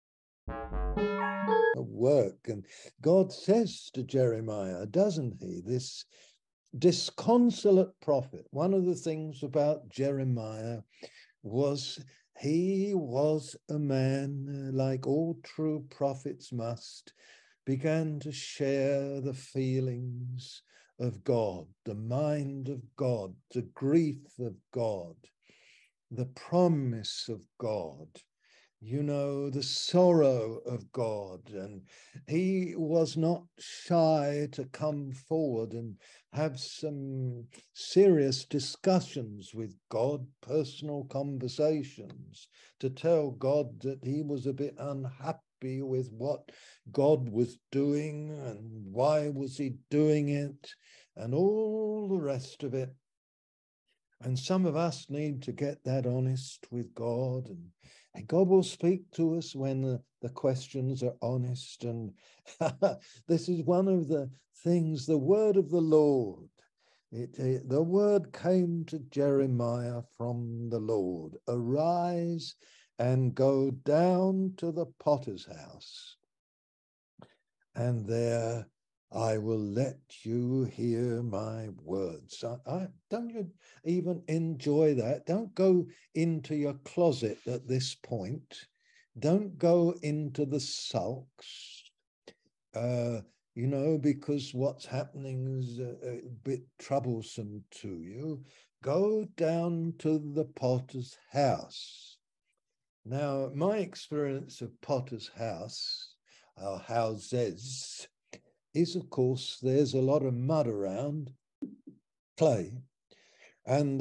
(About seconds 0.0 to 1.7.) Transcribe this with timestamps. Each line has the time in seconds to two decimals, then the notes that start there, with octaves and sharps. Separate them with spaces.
0.48 B1
0.71 G1
0.97 G3 G#4
1.18 G#5 A#5 C#6
1.47 A4 A#4 G#6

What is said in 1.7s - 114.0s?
a work. And God says to Jeremiah, doesn't he, this disconsolate prophet, one of the things about Jeremiah was he was a man, uh, like all true prophets must, began to share the feelings of God, the mind of God, the grief of God, the promise of God you know, the sorrow of God. And he was not shy to come forward and have some serious discussions with God, personal conversations, to tell God that he was a bit unhappy with what God was doing and why was he doing it and all the rest of it. And some of us need to get that honest with God, and, and God will speak to us when the, the questions are honest. And this is one of the things, the word of the Lord. It, it, the word came to Jeremiah from the Lord Arise and go down to the potter's house, and there I will let you hear my words. I, I, don't you even enjoy that? Don't go into your closet at this point. Don't go into the sulks, uh, you know, because what's happening is a, a bit troublesome to you. Go down to the potter's house. Now, my experience of potter's house, our houses, is, of course, there's a lot of mud around, clay, and